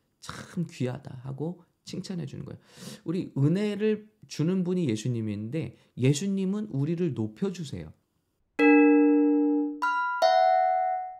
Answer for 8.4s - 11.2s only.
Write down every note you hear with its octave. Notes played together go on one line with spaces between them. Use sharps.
D4 A#4
B5 F6
E5 F#5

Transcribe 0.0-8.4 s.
참 귀하다 하고 칭찬해 주는 거예요. 우리 은혜를 주는 분이 예수님인데 예수님은 우리를 높여 주세요.